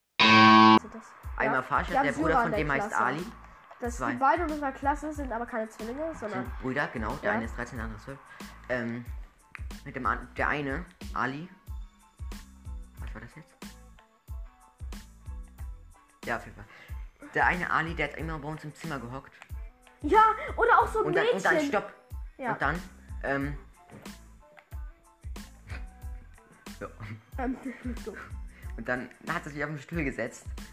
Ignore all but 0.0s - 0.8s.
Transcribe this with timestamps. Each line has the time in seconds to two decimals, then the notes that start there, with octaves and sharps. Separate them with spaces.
0.21 A2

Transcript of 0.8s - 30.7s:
Syrer. Einmal Ja. Farshad, der Bruder von dem heißt. Ali. Das Zwei. die beiden in unserer Klasse sind aber keine Zwillinge, sondern Sind Brüder, genau. Der Ja. eine ist 13, der andere ist 12. Ähm, mit dem der eine, Ali. Was war das jetzt? Ja, auf jeden Fall. Der eine Ali, der hat immer bei uns im Zimmer gehockt. ja oder auch so ein Und dann, Mädchen. und dann, stopp. Ja. Und dann, ähm, ja. Ähm, so. Und dann hat er sich auf den Stuhl gesetzt.